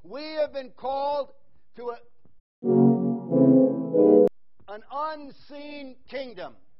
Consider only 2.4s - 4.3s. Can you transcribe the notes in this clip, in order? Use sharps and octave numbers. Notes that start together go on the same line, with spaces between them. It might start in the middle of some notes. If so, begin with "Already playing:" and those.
C#3 F#3 A#3
C#3 E3 A3 C4
G3 A#3 D#4 G#4 B4